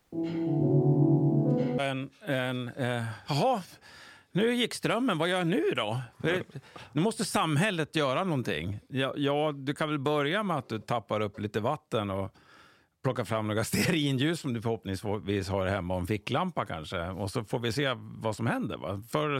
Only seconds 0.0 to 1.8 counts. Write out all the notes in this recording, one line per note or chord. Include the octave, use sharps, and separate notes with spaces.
E3
E3
D3
B2
C#3
D3
E3
E3
A3
B3
B3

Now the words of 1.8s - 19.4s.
en, en eh, jaha, nu gick strömmen, vad gör jag nu då? Nu måste samhället göra någonting. Ja, ja, du kan väl börja med att du tappar upp lite vatten och plocka fram några stearinljus som du förhoppningsvis har hemma och en ficklampa kanske. Och så får vi se vad som händer. Va? Förr eller